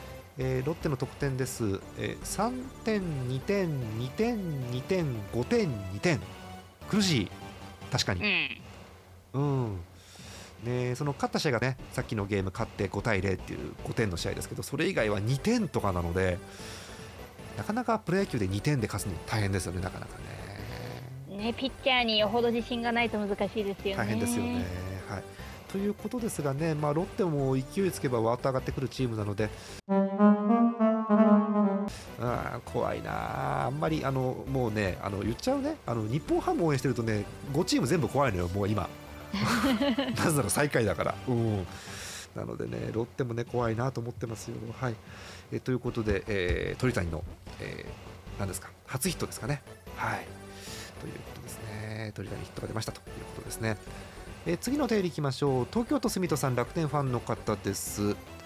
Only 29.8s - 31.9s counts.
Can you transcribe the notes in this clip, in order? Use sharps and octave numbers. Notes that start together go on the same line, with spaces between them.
G3
G#3
A#3
A3
G#3
A3
G#3
G#3
G3